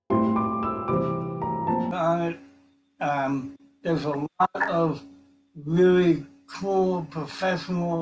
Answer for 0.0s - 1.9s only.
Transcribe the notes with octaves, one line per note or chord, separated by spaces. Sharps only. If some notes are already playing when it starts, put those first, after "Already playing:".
A2 G3 C4 E4 C6
D6
E6
C3 E3 G3 C4 D6
A#5
A#2 F3 C4 A5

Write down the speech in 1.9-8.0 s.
on it, um, there's a lot of really cool, professional